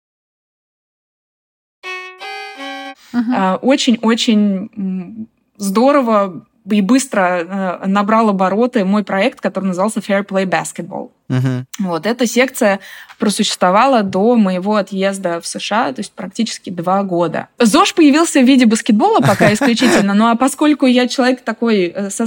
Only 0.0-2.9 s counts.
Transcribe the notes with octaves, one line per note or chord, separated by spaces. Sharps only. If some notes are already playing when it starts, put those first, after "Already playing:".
F#4
G#4 G5
C#4 G5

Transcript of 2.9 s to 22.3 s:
uh-huh. очень-очень здорово и быстро э, набрал обороты мой проект, который назывался Fair Play Basketball. Uh-huh. Вот эта секция просуществовала до моего отъезда в США, то есть практически два года. ЗОЖ появился в виде баскетбола пока исключительно, ну а поскольку я человек такой э, со